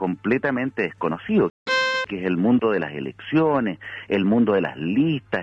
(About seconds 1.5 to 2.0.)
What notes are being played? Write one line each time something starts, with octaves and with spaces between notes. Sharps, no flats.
C5